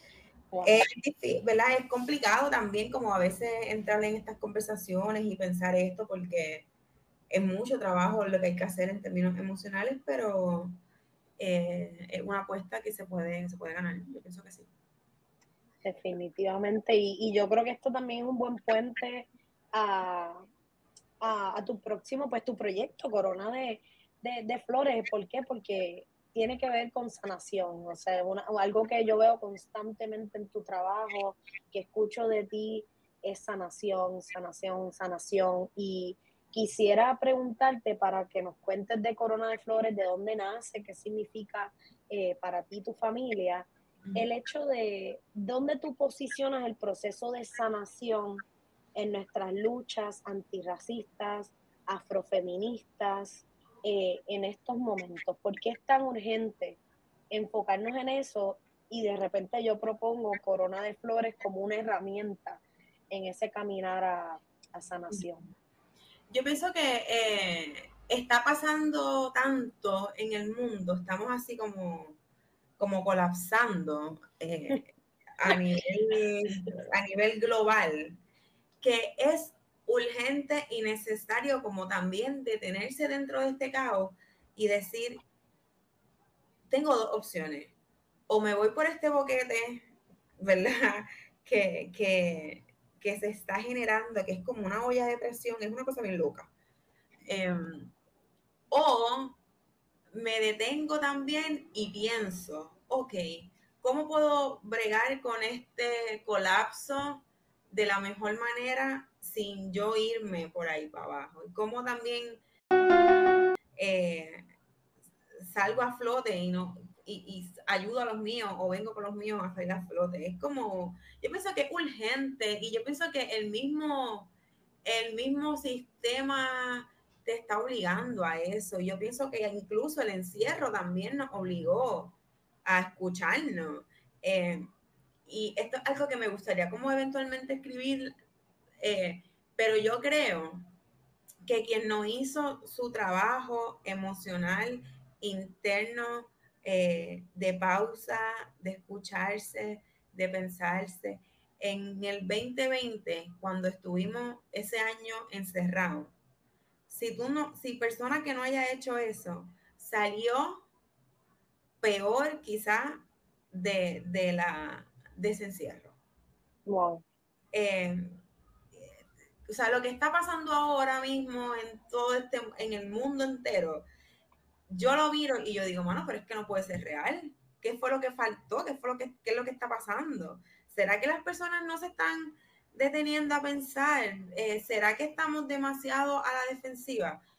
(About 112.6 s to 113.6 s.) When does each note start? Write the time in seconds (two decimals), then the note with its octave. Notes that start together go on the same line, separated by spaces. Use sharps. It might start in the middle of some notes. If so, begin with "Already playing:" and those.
112.71 F#4
112.90 F4
113.08 F#4
113.26 F#4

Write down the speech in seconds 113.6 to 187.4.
eh, salgo a flote y no y, ayudo a los míos o vengo con los míos a salir a flote. Es como, yo pienso que es urgente y yo pienso que el mismo, el mismo sistema está obligando a eso. Yo pienso que incluso el encierro también nos obligó a escucharnos. Eh, y esto es algo que me gustaría como eventualmente escribir, eh, pero yo creo que quien no hizo su trabajo emocional interno eh, de pausa, de escucharse, de pensarse, en el 2020, cuando estuvimos ese año encerrados, si tú no, si persona que no haya hecho eso salió peor quizá de, de la de ese encierro. Wow. Eh, o sea, lo que está pasando ahora mismo en todo este, en el mundo entero, yo lo miro y yo digo, bueno, pero es que no puede ser real. ¿Qué fue lo que faltó? ¿Qué fue lo que, qué es lo que está pasando? ¿Será que las personas no se están deteniendo a pensar, eh, ¿será que estamos demasiado a la defensiva?